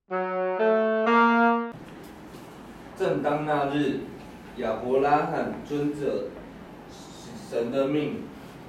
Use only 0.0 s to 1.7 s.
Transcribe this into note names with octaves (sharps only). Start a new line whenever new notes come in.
F#3
A3
A#3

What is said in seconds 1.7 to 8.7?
正当那日，亚伯拉罕遵着神的命。